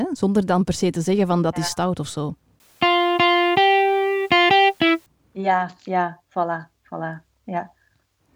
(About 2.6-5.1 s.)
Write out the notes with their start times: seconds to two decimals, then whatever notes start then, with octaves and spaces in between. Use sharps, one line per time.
2.82 F4
3.20 F4
3.57 G4
4.32 F4
4.51 G4
4.82 E4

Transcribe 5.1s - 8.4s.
Ja, ja, voilà, voilà. Ja.